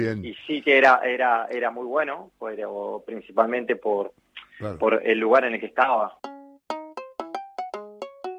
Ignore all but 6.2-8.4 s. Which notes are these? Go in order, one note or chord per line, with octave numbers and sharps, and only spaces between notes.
C#4
D#4
C5
E3
G5
F#5
G#3
C#5
F#4